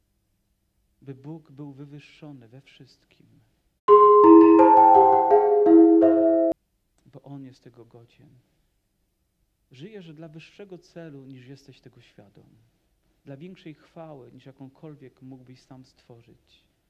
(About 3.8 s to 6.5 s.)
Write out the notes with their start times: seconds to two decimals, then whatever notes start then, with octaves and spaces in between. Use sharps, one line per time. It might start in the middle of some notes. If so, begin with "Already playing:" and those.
3.88 G#4 C6
4.24 E4 A#5
4.41 A#5
4.59 C5 A5
4.77 G5
4.95 G4 F#5
5.12 F#5
5.30 G#4 F5
5.66 E4 F5
6.01 C5 E5